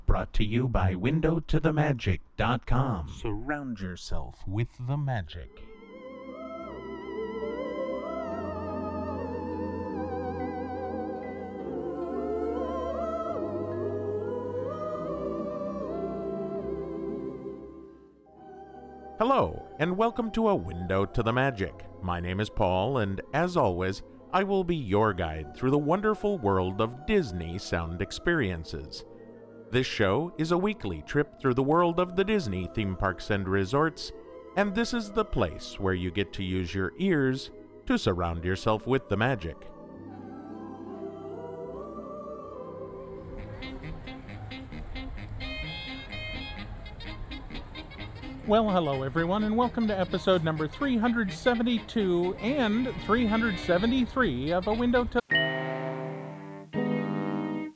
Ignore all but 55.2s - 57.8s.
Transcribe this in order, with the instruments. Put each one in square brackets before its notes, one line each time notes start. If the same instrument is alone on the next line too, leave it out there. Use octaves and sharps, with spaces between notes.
[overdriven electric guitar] G2 E5 [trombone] C3 [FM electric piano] D#3 [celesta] A#6 F#7
[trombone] G2 [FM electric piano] D#3 G#3 B3 [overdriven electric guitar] D#4